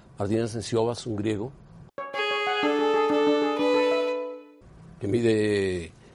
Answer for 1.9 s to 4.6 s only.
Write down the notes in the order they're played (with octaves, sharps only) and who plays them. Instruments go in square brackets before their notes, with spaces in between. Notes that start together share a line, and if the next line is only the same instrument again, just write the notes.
[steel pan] C#5
[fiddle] G#4 [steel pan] C#5
[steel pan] C#5
F#5
[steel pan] D4 [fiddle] A4
[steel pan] G#4
G#4
[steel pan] D4 [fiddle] A4
[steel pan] D4
G#4
[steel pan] D4 [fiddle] B4
[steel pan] A4
E5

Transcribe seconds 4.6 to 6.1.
que mide,